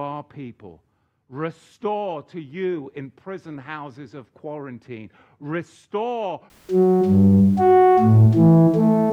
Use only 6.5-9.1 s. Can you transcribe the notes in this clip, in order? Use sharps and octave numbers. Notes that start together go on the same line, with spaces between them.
F#3
G2
F#4
A2
E3
A3